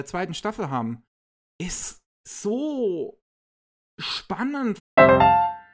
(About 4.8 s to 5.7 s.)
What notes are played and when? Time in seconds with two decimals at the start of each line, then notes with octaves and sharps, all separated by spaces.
4.97 F2 C3 G3 C4 C5 E5
5.09 C5
5.20 F5 A5